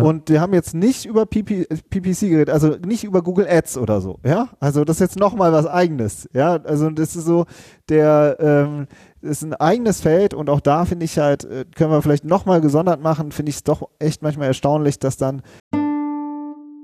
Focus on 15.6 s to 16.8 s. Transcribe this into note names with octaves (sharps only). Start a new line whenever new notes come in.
D4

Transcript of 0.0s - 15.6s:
Und wir haben jetzt nicht über PP, PPC geredet, also nicht über Google Ads oder so, ja. Also das ist jetzt nochmal was eigenes, ja. Also das ist so, der ähm, ist ein eigenes Feld und auch da finde ich halt, äh, können wir vielleicht nochmal gesondert machen, finde ich es doch echt manchmal erstaunlich, dass dann